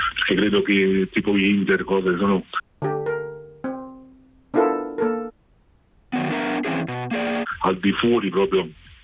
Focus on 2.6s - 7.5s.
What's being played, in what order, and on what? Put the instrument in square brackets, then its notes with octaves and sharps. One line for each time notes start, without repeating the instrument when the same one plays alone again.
[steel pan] D3 G4
A#4
C4
B3 D4 E4 F4 A4 A#4
A#3 A4 A#4
[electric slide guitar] D#3 F#3 B3
B3 D4 A#4 E5 A#5
E3 C4 C#4 E4 G#4
B2
A#3 G#4 D5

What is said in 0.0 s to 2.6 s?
perché credo che tipo Inter, cose che sono